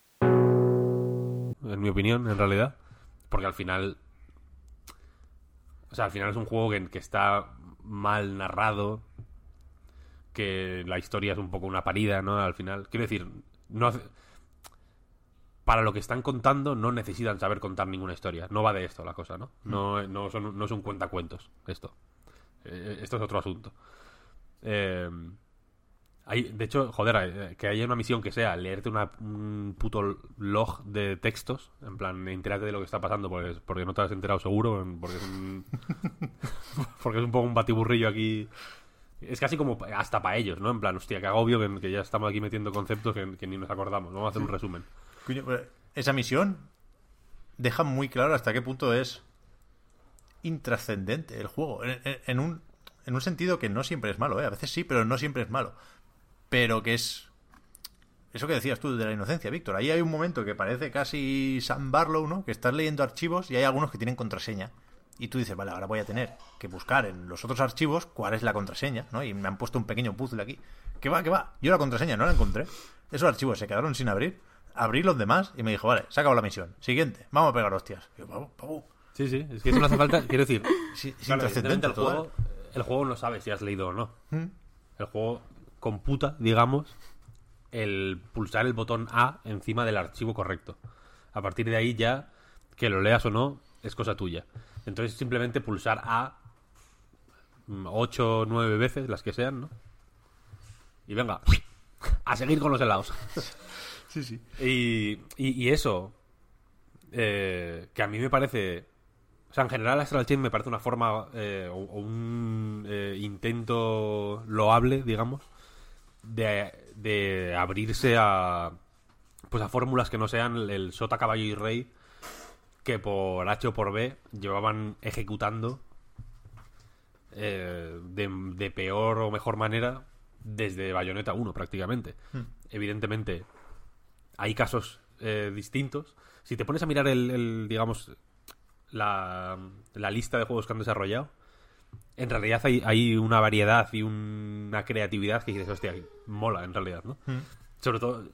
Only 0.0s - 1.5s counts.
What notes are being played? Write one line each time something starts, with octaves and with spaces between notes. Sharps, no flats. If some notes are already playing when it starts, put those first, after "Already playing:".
B2 F#3 G#4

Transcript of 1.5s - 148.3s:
en mi opinión, en realidad. Porque al final o sea, al final es un juego que, está mal narrado, que la historia es un poco una parida, ¿no? Al final, quiero decir, no hace- para lo que están contando no necesitan saber contar ninguna historia. No va de esto la cosa, ¿no? No, no, son, es un cuentacuentos esto. Eh, esto es otro asunto. Eh, hay, de hecho, joder, eh, que haya una misión que sea leerte una, un puto log de textos, en plan, entérate de lo que está pasando, porque, porque no te has enterado seguro, porque es un, porque es un poco un batiburrillo aquí. Es casi como hasta para ellos, ¿no? En plan, hostia, que agobio que, que ya estamos aquí metiendo conceptos que, que ni nos acordamos. Vamos a hacer un resumen. Pero esa misión deja muy claro hasta qué punto es intrascendente el juego. En, en- en un, en un sentido que no siempre es malo, ¿eh? A veces sí, pero no siempre es malo. Pero que es... Eso que decías tú de la inocencia, Víctor. Ahí hay un momento que parece casi Sam Barlow, ¿no? Que estás leyendo archivos y hay algunos que tienen contraseña. Y tú dices, vale, ahora voy a tener que buscar en los otros archivos cuál es la contraseña, ¿no? Y me han puesto un pequeño puzzle aquí. ¿Qué va, qué va? Yo la contraseña no la encontré. Esos archivos se quedaron sin abrir. Abrí los demás y me dijo, vale, se acabado la misión. Siguiente, vamos a pegar hostias. Y yo, "Pavo, pavo". Sí, sí, es que eso no hace falta. Quiero decir, Sí, es claro, intrascendente evidentemente el juego, el juego no sabe si has leído o no. ¿Mm? El juego computa, digamos, el pulsar el botón A encima del archivo correcto. A partir de ahí ya, que lo leas o no, es cosa tuya. Entonces simplemente pulsar A 8 o 9 veces, las que sean, ¿no? Y venga, a seguir con los helados. Sí, sí. Y, y, y eso, eh, que a mí me parece... O sea, en general Astral Chain me parece una forma eh, o, o un eh, intento loable, digamos, de, de abrirse a pues a fórmulas que no sean el sota, caballo y rey que por H o por B llevaban ejecutando eh, de, de peor o mejor manera desde Bayonetta 1 prácticamente. Evidentemente hay casos eh, distintos. Si te pones a mirar el, el, digamos, la, la lista de juegos que han desarrollado, en realidad hay, hay una variedad y un- una creatividad que dices, hostia, mola en realidad, ¿no? Sobre todo,